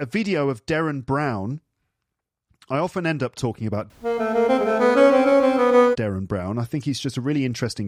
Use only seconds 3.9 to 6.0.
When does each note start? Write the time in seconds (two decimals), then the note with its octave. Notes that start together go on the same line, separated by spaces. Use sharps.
4.03 A#3
4.19 A3
4.34 A#3
4.49 C4
4.59 G#3
4.65 A3
4.80 B3
4.96 C#4
5.11 C4
5.26 C#4
5.42 C4
5.58 B3
5.72 B3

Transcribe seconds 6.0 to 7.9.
Derren Brown. I think he's just a really interesting